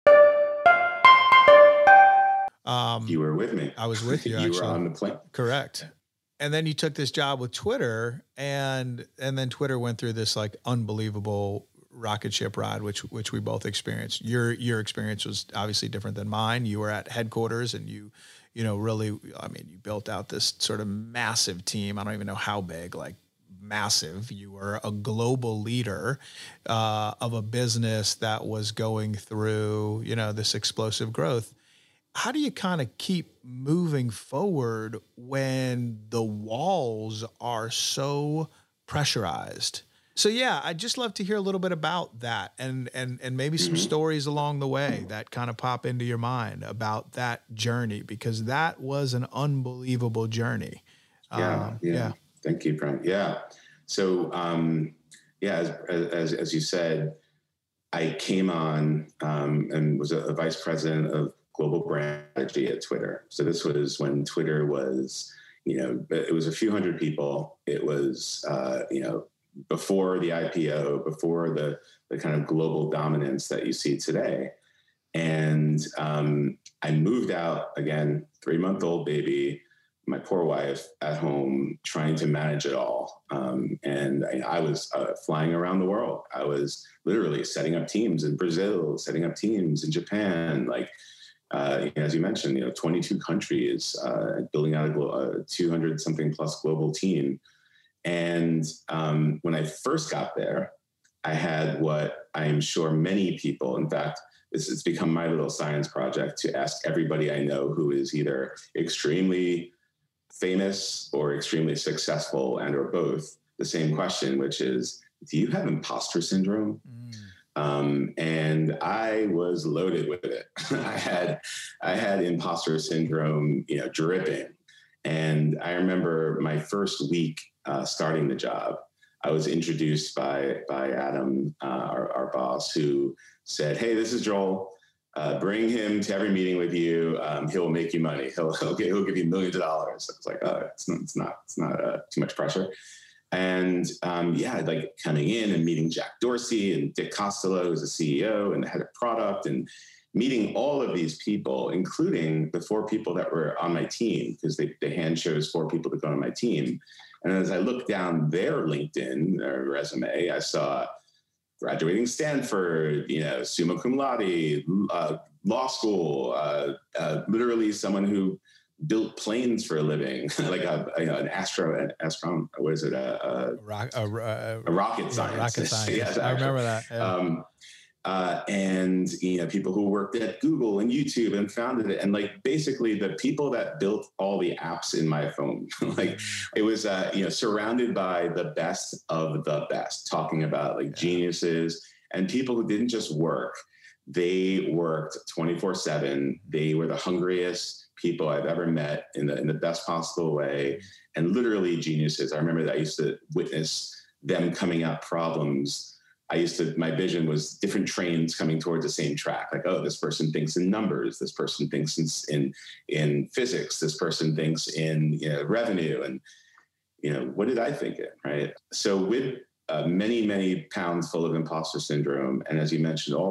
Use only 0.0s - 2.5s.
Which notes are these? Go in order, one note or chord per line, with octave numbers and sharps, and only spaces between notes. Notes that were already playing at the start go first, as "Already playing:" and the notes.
D5
F5
C6
C6
D5
G5